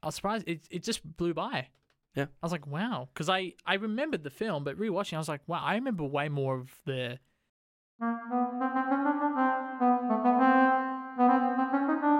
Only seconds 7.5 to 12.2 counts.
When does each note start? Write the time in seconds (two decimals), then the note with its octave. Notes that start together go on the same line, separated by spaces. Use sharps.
8.02 A#3
8.31 B3
8.61 C4
8.75 C4
8.91 C#4
9.05 D4
9.21 D4
9.36 C4
9.80 B3
10.10 A3
10.25 B3
10.39 C4
11.18 B3
11.29 C4
11.58 C4
11.73 C#4
11.88 D#4
12.02 D4